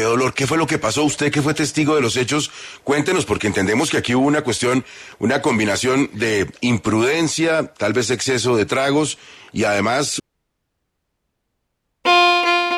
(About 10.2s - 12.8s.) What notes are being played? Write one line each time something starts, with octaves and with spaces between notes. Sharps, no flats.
F4
F4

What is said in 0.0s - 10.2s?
dolor, qué fue lo que pasó usted que fue testigo de los hechos. Cuéntenos porque entendemos que aquí hubo una cuestión, una combinación de imprudencia, tal vez exceso de tragos y además